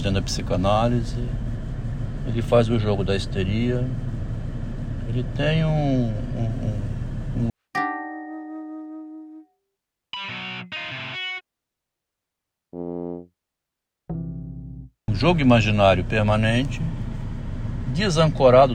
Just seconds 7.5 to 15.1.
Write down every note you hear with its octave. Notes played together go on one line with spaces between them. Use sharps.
D4 D#4 G4 F#5 A#6
G3 B5
B2 F#3
D#4 F4
A2 C3
F#4
F2
A#1 C3 E3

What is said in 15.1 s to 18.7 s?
um jogo imaginário permanente, desancorado